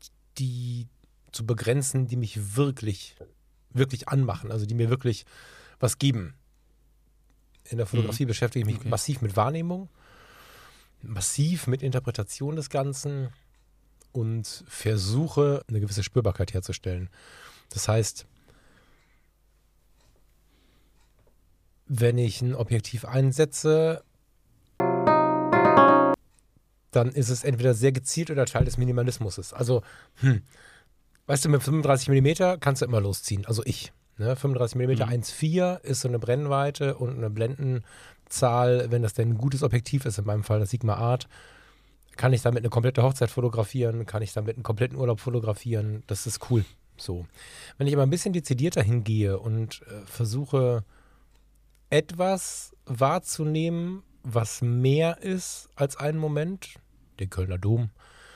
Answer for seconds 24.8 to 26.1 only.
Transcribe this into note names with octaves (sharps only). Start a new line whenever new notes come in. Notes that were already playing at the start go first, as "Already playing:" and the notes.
Already playing: C3 F#3 F4
D#4
C3 F#3 F4
D#4
C#4
D#4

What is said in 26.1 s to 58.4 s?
dann ist es entweder sehr gezielt oder Teil des Minimalismus. Also, hm, weißt du, mit 35 mm kannst du immer losziehen. Also ich. Ne? 35 mm Mhm. 1,4 ist so eine Brennweite und eine Blendenzahl, wenn das denn ein gutes Objektiv ist, in meinem Fall das Sigma Art, kann ich damit eine komplette Hochzeit fotografieren, kann ich damit einen kompletten Urlaub fotografieren. Das ist cool. So. Wenn ich aber ein bisschen dezidierter hingehe und äh, versuche, etwas wahrzunehmen, was mehr ist als einen Moment, den Kölner Dom